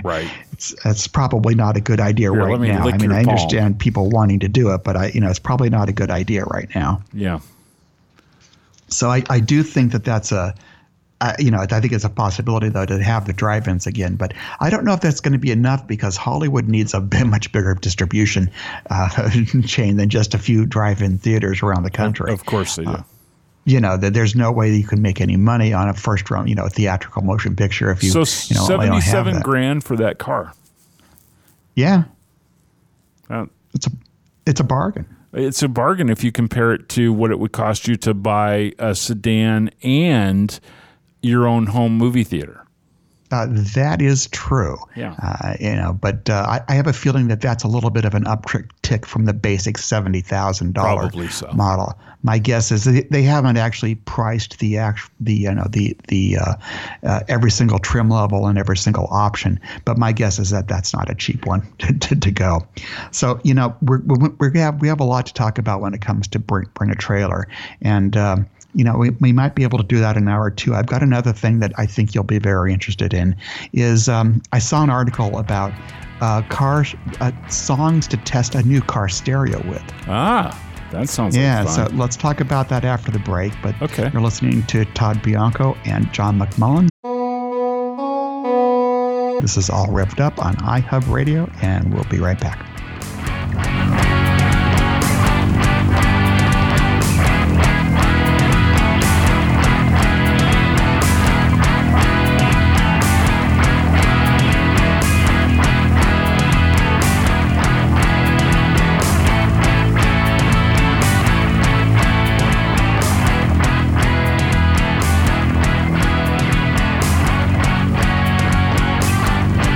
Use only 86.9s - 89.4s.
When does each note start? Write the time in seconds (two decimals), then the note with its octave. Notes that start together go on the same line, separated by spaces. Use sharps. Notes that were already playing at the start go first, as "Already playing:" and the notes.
87.04 B3
87.52 B3
87.98 C#4
88.45 B3